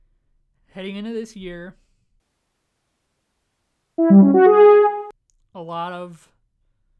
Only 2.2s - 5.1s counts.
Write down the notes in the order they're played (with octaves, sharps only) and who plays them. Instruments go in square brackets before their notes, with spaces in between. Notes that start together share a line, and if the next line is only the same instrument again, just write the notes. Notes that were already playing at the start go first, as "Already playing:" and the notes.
[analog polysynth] E4
G3
C#4
F#4
G#4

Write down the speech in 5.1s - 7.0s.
a lot of